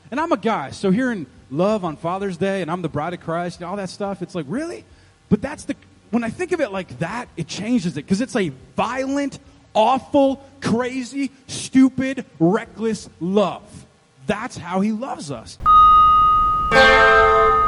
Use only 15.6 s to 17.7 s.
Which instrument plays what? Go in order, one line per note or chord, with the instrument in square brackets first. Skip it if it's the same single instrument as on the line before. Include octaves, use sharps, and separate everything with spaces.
[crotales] D#6
[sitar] A3 C4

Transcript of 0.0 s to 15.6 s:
And I'm a guy, so hearing love on Father's Day and I'm the bride of Christ and all that stuff, it's like, really? But that's the, when I think of it like that, it changes it because it's a violent, Awful, crazy, stupid, reckless love. That's how he loves us.